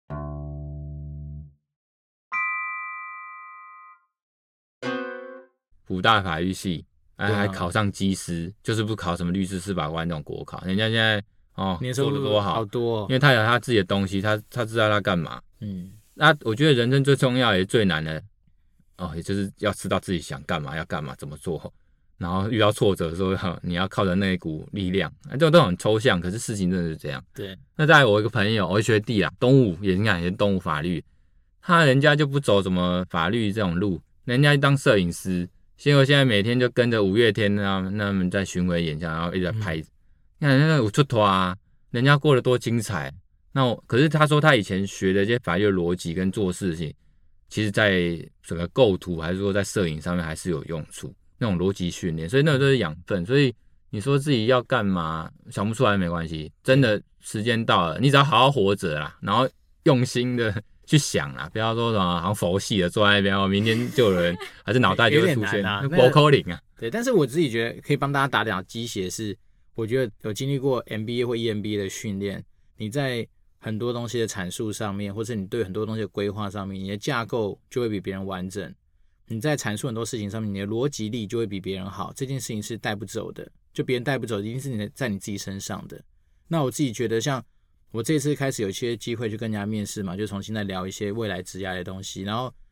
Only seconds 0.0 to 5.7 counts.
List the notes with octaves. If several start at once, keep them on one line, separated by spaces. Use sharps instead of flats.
D2
C6 D#6 F6 B6 D7
B3 C4 D#4 F#4 B4 C5